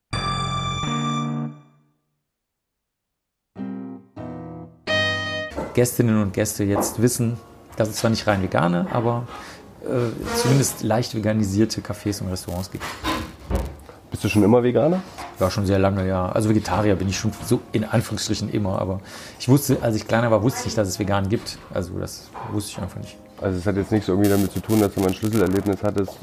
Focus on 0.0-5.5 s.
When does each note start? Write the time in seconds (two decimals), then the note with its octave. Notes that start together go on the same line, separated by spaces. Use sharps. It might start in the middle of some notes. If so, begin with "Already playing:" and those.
0.13 F1 G2 D6
0.83 D3 A#3
3.56 A#2 G3 C4
4.16 E2 A#2 D#4
4.87 E2 G2 D#5 G5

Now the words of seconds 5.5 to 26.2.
Gästinnen und Gäste jetzt wissen, dass es zwar nicht rein vegane, aber äh, zumindest leicht veganisierte Cafés und Restaurants gibt. Bist du schon immer Veganer? Ja, schon sehr lange, ja. Also Vegetarier bin ich schon so in Anführungsstrichen immer, aber ich wusste, als ich kleiner war, wusste ich nicht, dass es vegan gibt. Also das wusste ich einfach nicht. Also es hat jetzt nichts irgendwie damit zu tun, dass du mal ein Schlüsselerlebnis hattest